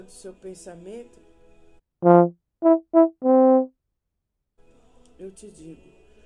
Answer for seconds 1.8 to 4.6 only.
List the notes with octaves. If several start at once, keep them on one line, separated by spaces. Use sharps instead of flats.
F3
E4
E4
C4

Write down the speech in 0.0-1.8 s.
do seu pensamento